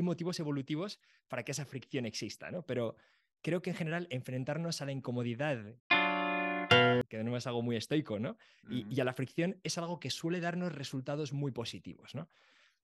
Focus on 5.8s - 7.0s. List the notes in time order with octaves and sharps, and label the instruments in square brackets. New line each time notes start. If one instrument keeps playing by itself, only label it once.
[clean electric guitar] F#3 D4 F4
[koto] B2 [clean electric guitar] F5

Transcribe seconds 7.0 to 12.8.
que de nuevo es algo muy estoico, ¿no? Y, y, a la fricción es algo que suele darnos resultados muy positivos, ¿no?